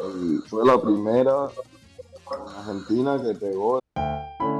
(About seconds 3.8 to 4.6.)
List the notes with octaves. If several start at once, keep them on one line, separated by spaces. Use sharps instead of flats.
D2 G5
D3 A3 C#4 E4 B5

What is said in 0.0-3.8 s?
Y fue la primera en Argentina que pegó